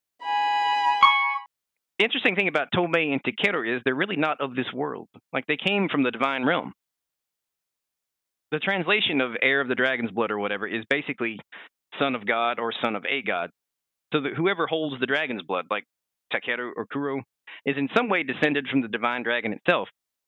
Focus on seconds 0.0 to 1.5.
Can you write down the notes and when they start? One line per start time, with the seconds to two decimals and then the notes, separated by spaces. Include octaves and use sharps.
0.23 G#5 B5
1.03 C#6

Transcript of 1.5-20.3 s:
the interesting thing about Tomoe and Takeru is they're really not of this world. Like they came from the divine realm. The translation of heir of the dragon's blood or whatever is basically son of God or son of a god. So that whoever holds the dragon's blood, like Takeru or Kuro, is in some way descended from the divine dragon itself,